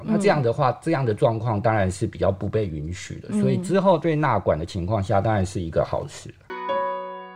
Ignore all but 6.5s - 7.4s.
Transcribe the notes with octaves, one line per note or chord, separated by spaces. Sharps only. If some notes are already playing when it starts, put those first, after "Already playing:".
Already playing: F#3 B3 F#4 B4
C#5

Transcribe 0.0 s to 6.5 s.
嗯、那这样的话，这样的状况当然是比较不被允许的。嗯、所以之后对纳管的情况下，当然是一个好事。